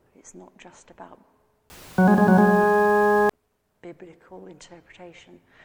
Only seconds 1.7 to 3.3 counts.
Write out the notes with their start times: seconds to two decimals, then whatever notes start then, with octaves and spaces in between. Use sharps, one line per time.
1.98 F#3
2.08 G#3
2.18 G#3
2.28 F#3
2.38 G#3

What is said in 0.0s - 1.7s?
It's not just about